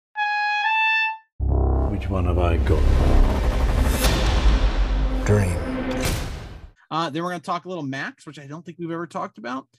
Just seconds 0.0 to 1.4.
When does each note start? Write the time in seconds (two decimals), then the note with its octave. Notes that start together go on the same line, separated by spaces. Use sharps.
0.18 G#5
0.64 A5